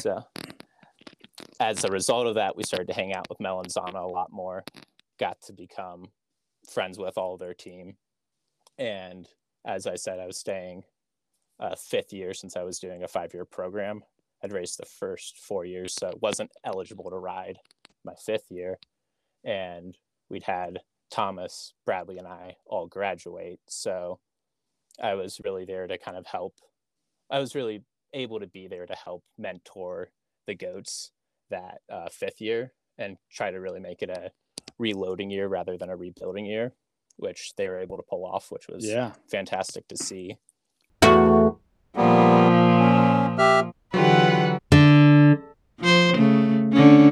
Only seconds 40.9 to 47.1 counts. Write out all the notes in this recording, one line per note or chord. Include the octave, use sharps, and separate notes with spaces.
E2 A3 F#4
A#2 F3 G3 A#3 B3
C#4
G4 E5 F6
D3 E3 F#3 F4 G4 B4 F#5
D3
F3 C5
C#3 A3
D3 C#4